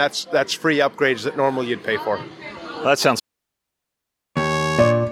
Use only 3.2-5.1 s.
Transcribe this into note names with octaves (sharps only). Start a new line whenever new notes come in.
D#2 C#5
A#2 D5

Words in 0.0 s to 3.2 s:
that's that's free upgrades that normally you'd pay for. That sounds